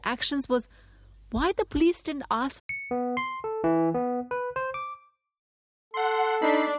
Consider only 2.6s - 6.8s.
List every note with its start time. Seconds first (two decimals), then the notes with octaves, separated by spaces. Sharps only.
2.69 C#7
2.91 B3
3.17 C6
3.44 A4
3.64 E3
3.94 B3
4.31 B4
4.56 C5
4.74 D6
5.94 A4 F#5 C6
6.42 D4 D#4 B5 C7